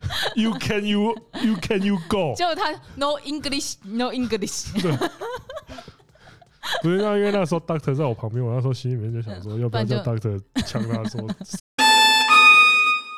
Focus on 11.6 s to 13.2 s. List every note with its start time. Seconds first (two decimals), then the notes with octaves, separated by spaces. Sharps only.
11.79 A5
12.29 D#6